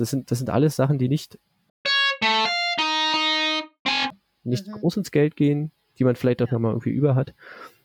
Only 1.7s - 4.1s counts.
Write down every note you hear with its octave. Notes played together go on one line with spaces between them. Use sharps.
C#5
A3
F5
D#4
D#4
C4 G#5